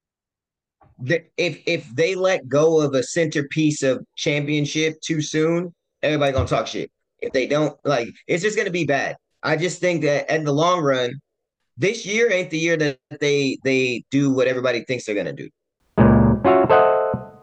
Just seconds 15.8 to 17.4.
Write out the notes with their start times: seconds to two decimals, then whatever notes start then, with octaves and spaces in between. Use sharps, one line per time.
15.98 C#2 A#2 G#3
16.45 C#4 F4 F#4 E5 F5
16.70 A4 C5 D#5 E5 F#5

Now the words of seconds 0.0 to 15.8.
the, if if they let go of a centerpiece of championship too soon, everybody gonna talk shit. If they don't, like, it's just gonna be bad. I just think that in the long run, this year ain't the year that they they do what everybody thinks they're gonna do.